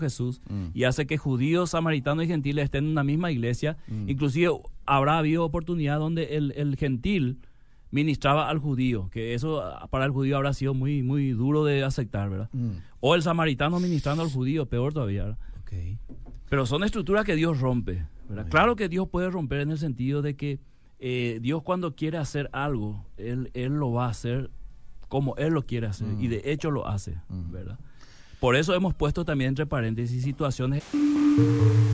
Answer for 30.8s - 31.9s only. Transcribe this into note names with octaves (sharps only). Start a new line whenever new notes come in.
D4
D4
A#2
A2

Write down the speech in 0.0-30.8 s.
Jesús Mm. y hace que judíos, samaritanos y gentiles estén en una misma iglesia. Mm. Inclusive habrá habido oportunidad donde el, el gentil ministraba al judío, que eso ah, para el judío habrá sido muy, muy duro de aceptar, ¿verdad? mm, O el samaritano ministrando al judío, peor todavía. ¿verdad? ok. Pero son estructuras que Dios rompe. Claro que Dios puede romper en el sentido de que eh, Dios cuando quiere hacer algo, él, él lo va a hacer como Él lo quiere hacer Mm. y de hecho lo hace. Mm. ¿verdad? Por eso hemos puesto también entre paréntesis situaciones